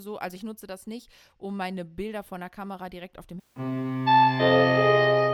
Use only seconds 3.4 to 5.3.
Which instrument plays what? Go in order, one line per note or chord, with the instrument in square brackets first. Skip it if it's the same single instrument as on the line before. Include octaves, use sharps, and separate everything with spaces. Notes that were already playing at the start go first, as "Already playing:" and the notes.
[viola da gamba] C3
[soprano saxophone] A5
[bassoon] F2 [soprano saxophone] D#5
[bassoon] G#4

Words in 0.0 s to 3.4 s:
So, also ich nutze das nicht, um meine Bilder von der Kamera direkt auf dem